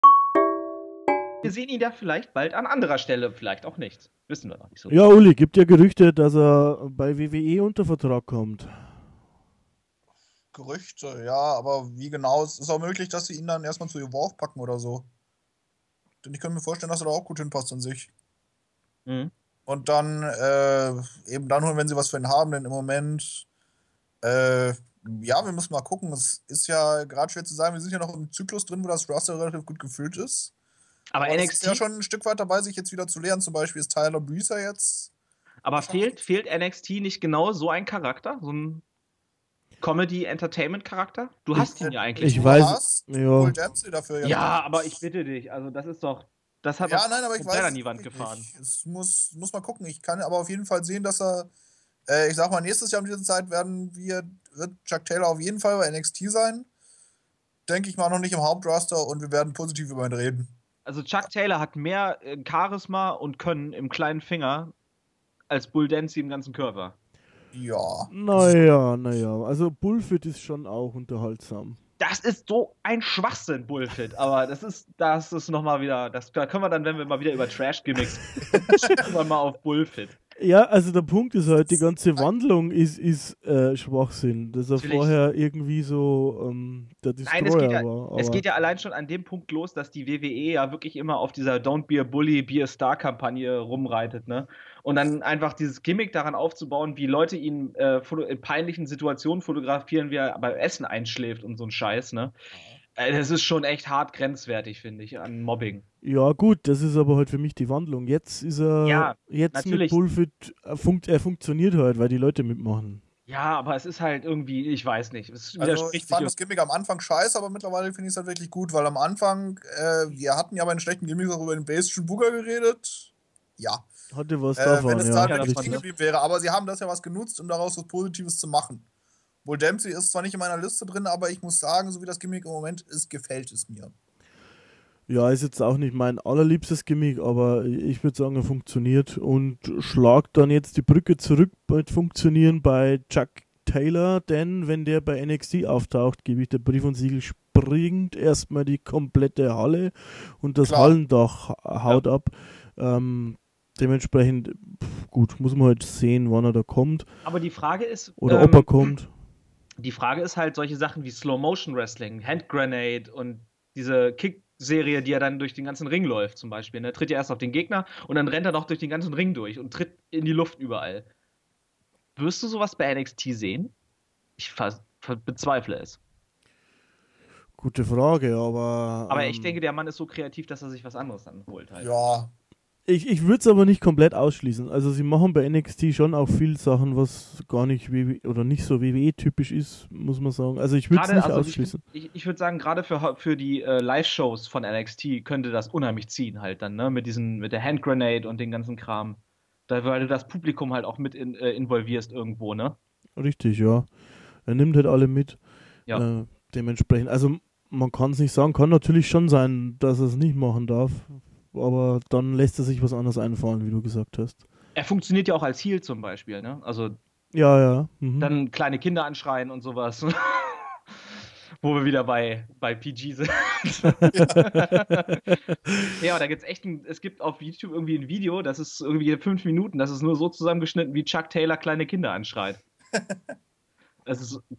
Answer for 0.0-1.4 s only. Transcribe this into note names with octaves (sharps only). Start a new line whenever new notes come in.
C#6
E4 G4 D5 E5
F#4 D5 G#5 A#5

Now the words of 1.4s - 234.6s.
wir sehen ihn ja vielleicht bald an anderer Stelle. Vielleicht auch nicht. Wissen wir noch nicht so. Ja, Uli, gibt ja Gerüchte, dass er bei WWE unter Vertrag kommt. Gerüchte, ja, aber wie genau? Es ist auch möglich, dass sie ihn dann erstmal zu Evolve packen oder so. Denn ich könnte mir vorstellen, dass er da auch gut hinpasst an sich. Mhm. Und dann äh, eben dann holen, wenn sie was für ihn haben, denn im Moment, äh, ja, wir müssen mal gucken. Es ist ja gerade schwer zu sagen, wir sind ja noch im Zyklus drin, wo das Roster relativ gut gefüllt ist. Aber es NXT, ist ja schon ein Stück weit dabei, sich jetzt wieder zu lernen. Zum Beispiel ist Tyler Breezer jetzt. Aber fehlt, fehlt NXT nicht genau so ein Charakter? So ein Comedy-Entertainment-Charakter? Du hast ihn ja eigentlich. Ich weiß- hast ja. Dafür ja, aber ich bitte dich. Also, das ist doch. Das hat Ja, nein, aber ich weiß. an die Wand gefahren. nicht. Es muss, muss mal gucken. Ich kann aber auf jeden Fall sehen, dass er, äh, ich sag mal, nächstes Jahr um diese Zeit werden wir, wird Chuck Taylor auf jeden Fall bei NXT sein. Denke ich mal noch nicht im Hauptroster und wir werden positiv über ihn reden. Also, Chuck Taylor hat mehr äh, Charisma und Können im kleinen Finger als Bull Dempsey im ganzen Körper. Ja. Naja, naja. Also Bullfit ist schon auch unterhaltsam. Das ist so ein Schwachsinn, Bullfit. Aber das ist, das ist nochmal wieder. Das, da können wir dann, wenn wir mal wieder über Trash-Gimmicks schicken wir mal auf Bullfit. Ja, also der Punkt ist halt, die ganze Wandlung ist, ist äh, Schwachsinn. Dass er Natürlich. vorher irgendwie so ähm, der Destroyer Nein, es geht, ja, war. es geht ja allein schon an dem Punkt los, dass die WWE ja wirklich immer auf dieser Don't be a Bully, be a Star-Kampagne rumreitet, ne? Und dann einfach dieses Gimmick daran aufzubauen, wie Leute ihn äh, in peinlichen Situationen fotografieren, wie er beim Essen einschläft und so ein Scheiß, ne? Äh, Das ist schon echt hart grenzwertig, finde ich, an Mobbing. Ja, gut, das ist aber halt für mich die Wandlung. Jetzt ist er, Ja, jetzt natürlich. mit Bullfit, er, funkt, er funktioniert halt, weil die Leute mitmachen. Ja, aber es ist halt irgendwie, ich weiß nicht. Es Also ich fand das Gimmick am Anfang scheiße, aber mittlerweile finde ich es halt wirklich gut, weil am Anfang, äh, wir hatten ja bei den schlechten Gimmicks auch über den Bastion Booger geredet. Ja. Hatte was Äh, davon, wenn es ja. da Ja, wirklich geblieben wäre. Aber sie haben das ja was genutzt, um daraus was Positives zu machen. Wohl Dempsey ist zwar nicht in meiner Liste drin, aber ich muss sagen, so wie das Gimmick im Moment ist, gefällt es mir. Ja, ist jetzt auch nicht mein allerliebstes Gimmick, aber ich würde sagen, er funktioniert und schlagt dann jetzt die Brücke zurück mit Funktionieren bei Chuck Taylor, denn wenn der bei NXT auftaucht, gebe ich der Brief und Siegel, springt erstmal die komplette Halle und das Klar. Hallendach haut ab. Ähm, dementsprechend, pf, gut, muss man halt sehen, wann er da kommt Aber die Frage ist, oder ähm, ob er kommt. Die Frage ist halt solche Sachen wie Slow Motion Wrestling, Hand Grenade und diese Kick-Serie, die er dann durch den ganzen Ring läuft, zum Beispiel. Er tritt ja erst auf den Gegner und dann rennt er noch durch den ganzen Ring durch und tritt in die Luft überall. Wirst du sowas bei NXT sehen? Ich bezweifle es. Gute Frage, aber. Aber ähm, ich denke, der Mann ist so kreativ, dass er sich was anderes dann holt. Halt. Ja, Ich, ich würde es aber nicht komplett ausschließen. Also sie machen bei NXT schon auch viel Sachen, was gar nicht WWE oder nicht so WWE-typisch ist, muss man sagen. Also ich würde es nicht also ausschließen. ich, ich würde sagen, gerade für, für die äh, Live-Shows von NXT könnte das unheimlich ziehen, halt dann, ne? Mit diesen, mit der Hand Grenade und den ganzen Kram. Da, weil du das Publikum halt auch mit in, äh, involvierst irgendwo, ne? Richtig, ja. Er nimmt halt alle mit. Ja. Äh, dementsprechend. Also man kann es nicht sagen, kann natürlich schon sein, dass er es nicht machen darf. Aber dann lässt er sich was anderes einfallen, wie du gesagt hast. Er funktioniert ja auch als Heal zum Beispiel, ne? Also Ja, ja. Mhm. dann kleine Kinder anschreien und sowas. Wo wir wieder bei, bei PG sind. ja, da gibt's echt ein, es gibt auf YouTube irgendwie ein Video, das ist irgendwie fünf Minuten, das ist nur so zusammengeschnitten, wie Chuck Taylor kleine Kinder anschreit. Das ist